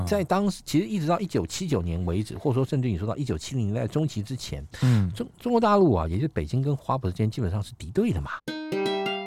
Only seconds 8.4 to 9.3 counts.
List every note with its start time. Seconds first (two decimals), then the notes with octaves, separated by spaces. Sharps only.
8.48 D#4
8.72 G3
8.86 E5
9.06 F5